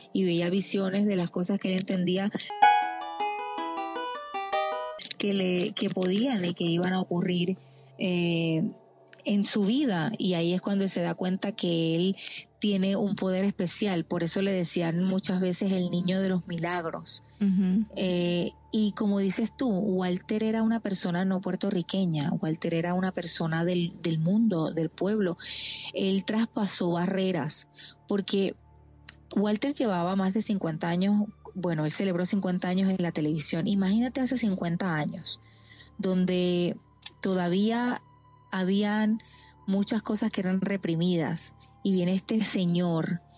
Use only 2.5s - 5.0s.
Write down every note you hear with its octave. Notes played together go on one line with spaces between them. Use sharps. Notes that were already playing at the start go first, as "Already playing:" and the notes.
Already playing: G#4
B4 F#5 G#5
E4
D5
G#4
B4
E4
G4
B4
D5
G4
G4 D#5
B4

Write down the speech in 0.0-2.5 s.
y veía visiones de las cosas que él entendía